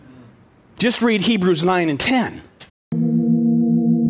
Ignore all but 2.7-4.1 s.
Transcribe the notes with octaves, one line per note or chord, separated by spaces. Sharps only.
E3 A#3